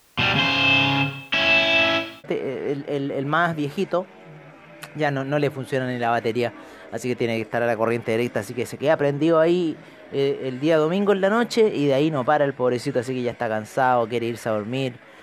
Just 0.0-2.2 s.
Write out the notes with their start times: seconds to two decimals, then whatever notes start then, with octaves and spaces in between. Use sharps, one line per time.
0.19 B2 G3
0.36 C#3 C5
1.33 C#4 E4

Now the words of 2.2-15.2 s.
Este, el, más viejito ya no, no le funciona ni la batería, así que tiene que estar a la corriente directa. Así que se queda prendido ahí eh, el día domingo en la noche y de ahí no para el pobrecito, así que ya está cansado, quiere irse a dormir.